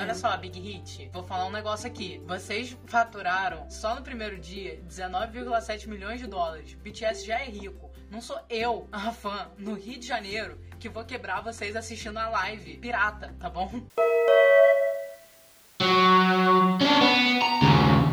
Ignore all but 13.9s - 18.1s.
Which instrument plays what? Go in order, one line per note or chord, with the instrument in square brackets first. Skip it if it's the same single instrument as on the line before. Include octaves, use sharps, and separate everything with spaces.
[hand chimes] A#4 [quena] E5
[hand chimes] C#5 [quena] E5
[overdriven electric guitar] F#3
C#4 D4
B3
A#5
D#2 C#3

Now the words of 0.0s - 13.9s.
olha só, Big Hit. Vou falar um negócio aqui. Vocês faturaram, só no primeiro dia, 19,7 milhões de dólares. BTS já é rico. Não sou eu, a fã, no Rio de Janeiro, que vou quebrar vocês assistindo a live pirata, tá bom?